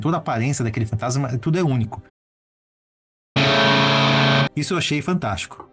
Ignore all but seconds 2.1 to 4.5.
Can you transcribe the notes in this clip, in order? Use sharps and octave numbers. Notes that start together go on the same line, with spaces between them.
C#3 A3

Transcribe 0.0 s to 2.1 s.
toda a aparência daquele fantasma, tudo é único.